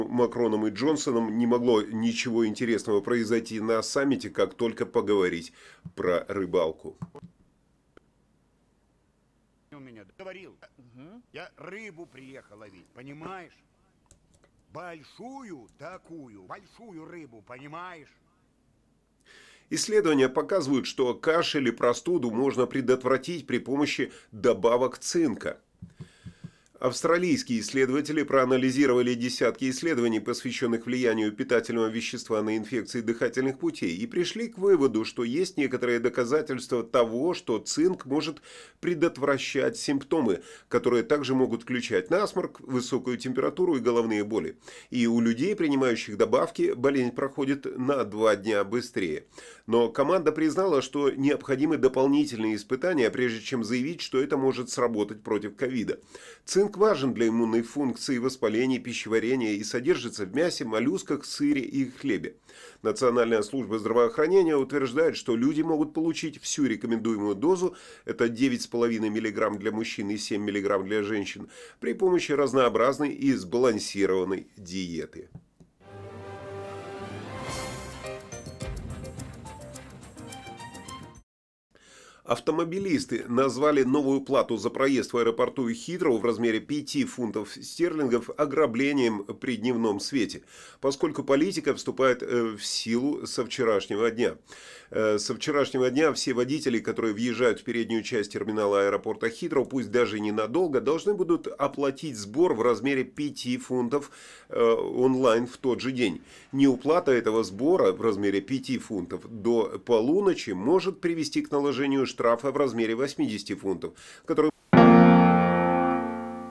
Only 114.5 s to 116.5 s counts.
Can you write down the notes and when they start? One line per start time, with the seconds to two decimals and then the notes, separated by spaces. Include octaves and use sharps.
114.73 F2 A#3